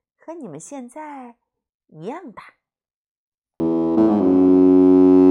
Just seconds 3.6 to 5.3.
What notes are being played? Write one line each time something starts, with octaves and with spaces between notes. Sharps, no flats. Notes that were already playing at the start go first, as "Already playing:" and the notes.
Already playing: E2
A2
G#2
F#2